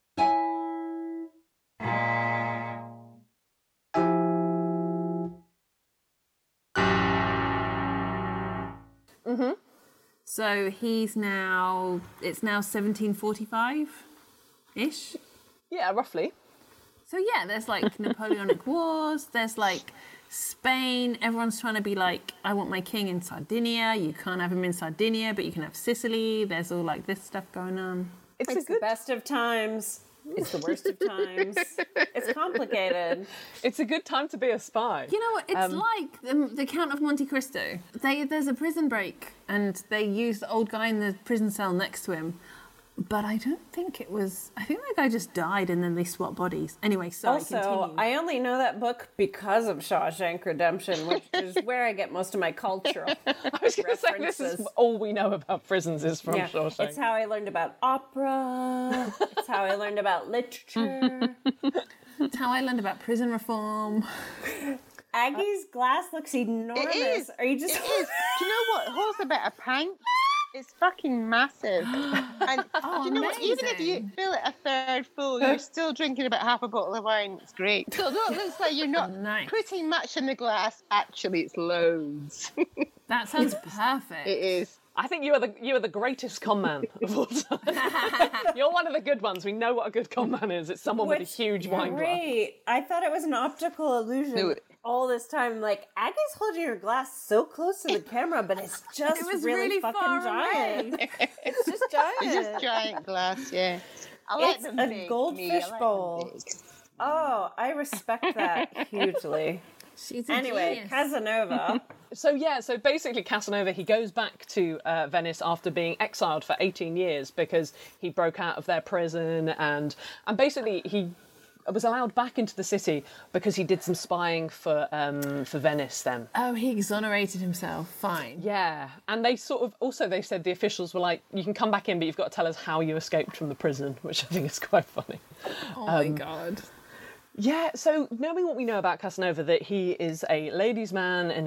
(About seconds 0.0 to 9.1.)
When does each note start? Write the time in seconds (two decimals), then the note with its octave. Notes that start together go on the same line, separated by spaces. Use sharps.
0.17 E4 C#5 E5 G#5
1.80 A#2 G#3
3.94 F3 E4 F4 G4 E5 G#5
6.76 A1 F#2 G4 F#6